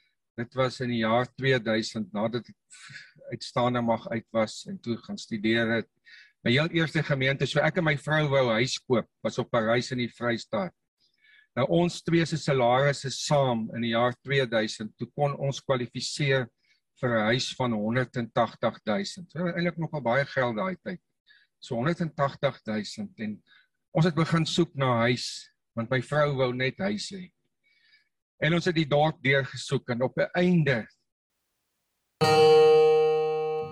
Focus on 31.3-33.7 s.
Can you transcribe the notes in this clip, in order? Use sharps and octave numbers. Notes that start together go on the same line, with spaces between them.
D#3 A#4